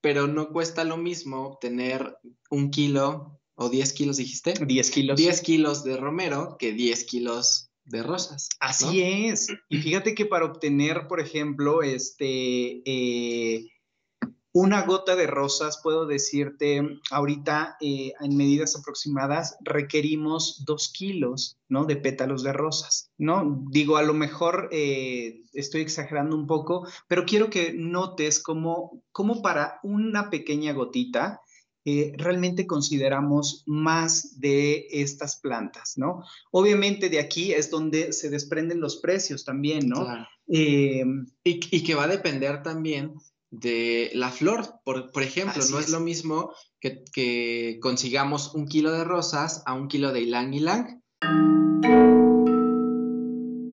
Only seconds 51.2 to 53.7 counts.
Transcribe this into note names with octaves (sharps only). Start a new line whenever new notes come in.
E3 G3 D#4
B3 A4 A#4 F#5
E6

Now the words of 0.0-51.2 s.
Pero no cuesta lo mismo obtener un kilo o 10 kilos, dijiste. 10 kilos. 10 kilos de romero que 10 kilos de rosas. Así es. Y fíjate que para obtener, por ejemplo, este, eh, una gota de rosas, puedo decirte, ahorita eh, en medidas aproximadas requerimos dos kilos, ¿no? De pétalos de rosas, ¿no? Digo, a lo mejor eh, estoy exagerando un poco, pero quiero que notes cómo, cómo para una pequeña gotita eh, realmente consideramos más de estas plantas, ¿no? Obviamente de aquí es donde se desprenden los precios también, ¿no? y, y que va a depender también de la flor. Por, por ejemplo, no es. lo mismo que, consigamos un kilo de rosas a un kilo de ylang ylang,